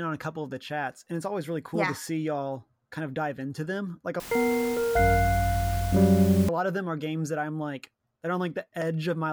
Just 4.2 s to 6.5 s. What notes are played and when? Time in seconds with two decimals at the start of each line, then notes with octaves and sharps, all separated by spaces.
4.31 B3 A#4 C7
4.77 A#4
4.95 G#1 F#2 F5 F#6 C7
5.92 F#2 F#3 G3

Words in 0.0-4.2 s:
on a couple of the chats, and it's always really cool Yeah. to see y'all kind of dive into them. Like a